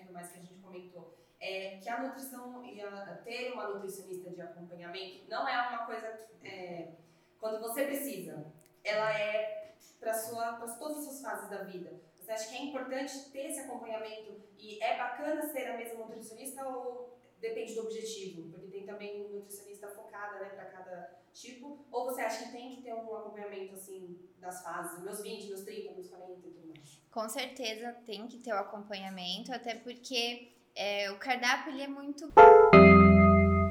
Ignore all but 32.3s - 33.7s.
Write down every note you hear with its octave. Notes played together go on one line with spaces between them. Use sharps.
G#4 A4 B4 F5
F2 G3 E5 D#6 C7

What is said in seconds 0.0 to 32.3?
tudo mais que a gente comentou, é, que a nutrição e a, ter uma nutricionista de acompanhamento não é uma coisa é, quando você precisa. Ela é para todas as suas fases da vida. Você acha que é importante ter esse acompanhamento e é bacana ser a mesma nutricionista ou depende do objetivo? Porque tem também nutricionista focada né, para cada tipo. Ou você acha que tem que ter um acompanhamento assim das fases, meus 20, meus 30, meus 40 e tudo mais? Com certeza tem que ter o acompanhamento, até porque é, o cardápio ele é muito